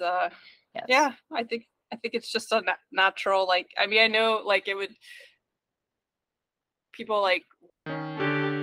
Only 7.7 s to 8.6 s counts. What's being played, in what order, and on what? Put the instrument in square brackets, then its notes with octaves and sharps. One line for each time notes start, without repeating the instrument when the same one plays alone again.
[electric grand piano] D#3 C#4
[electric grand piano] D3 C#4 [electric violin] G4 A4